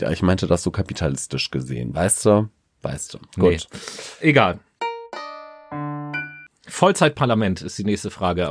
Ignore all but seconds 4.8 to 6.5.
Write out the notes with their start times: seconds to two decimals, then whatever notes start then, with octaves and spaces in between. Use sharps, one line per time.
4.81 A#4
5.13 D4 D#5
5.71 D3
6.13 F#6 D7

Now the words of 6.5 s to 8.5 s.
Vollzeitparlament ist die nächste Frage,